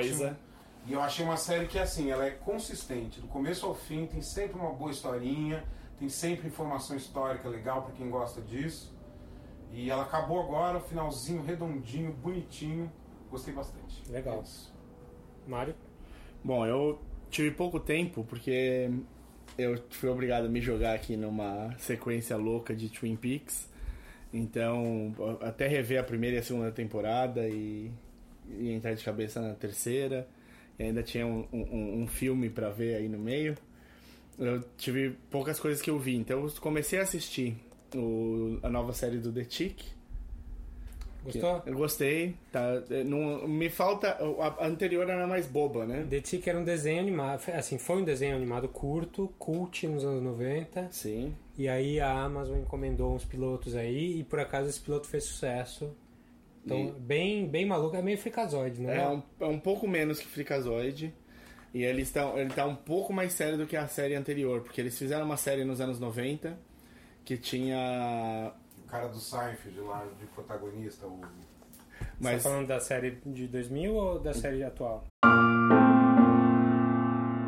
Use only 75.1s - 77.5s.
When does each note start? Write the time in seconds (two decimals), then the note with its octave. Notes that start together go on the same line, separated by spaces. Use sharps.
75.23 A#2 D6 F6
75.70 A3 C4
76.17 A#2